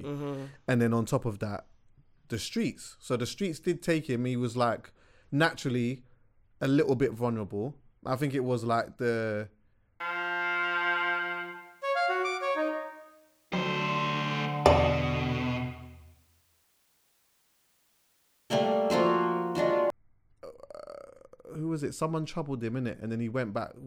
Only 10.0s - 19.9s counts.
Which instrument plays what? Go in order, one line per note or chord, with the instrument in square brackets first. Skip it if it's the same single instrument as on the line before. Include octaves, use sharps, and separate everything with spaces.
[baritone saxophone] F3
[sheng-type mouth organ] C#5
F5
F#4
D6
C#5
D#4
[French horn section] D3 [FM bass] F#3 [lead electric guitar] A3 C5
[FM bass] E2 [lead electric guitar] B2 [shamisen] D5
[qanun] G3 A3 A#3 A4
F3 A#3 F4 F#4
G#3 D4 F4 F#4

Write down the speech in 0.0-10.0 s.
Mm-hmm. And then on top of that, the streets. So the streets did take him. He was like naturally a little bit vulnerable. I think it was like the